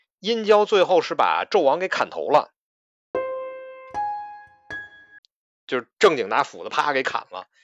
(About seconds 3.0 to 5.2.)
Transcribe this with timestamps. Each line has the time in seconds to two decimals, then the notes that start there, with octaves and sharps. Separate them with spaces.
3.15 C5
3.94 G#5
4.70 G#6